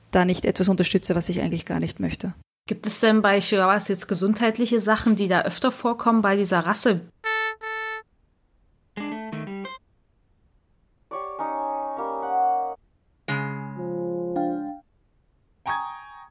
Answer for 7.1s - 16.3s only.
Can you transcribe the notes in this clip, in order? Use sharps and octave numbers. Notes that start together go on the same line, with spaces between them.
A4
A4
G#3 D4
A3
D#3 A3
G3
C5
G4 C#5 D5
C#4 D#4 C#5
G3 A#3 C#4
F#5
C#3 G#3
F3
D4 F5 G5
G5 G#5 A#5 C#6 D#6 G#6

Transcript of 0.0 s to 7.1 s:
da nicht etwas unterstütze, was ich eigentlich gar nicht möchte. Gibt es denn bei Chihuahuas jetzt gesundheitliche Sachen, die da öfter vorkommen bei dieser Rasse?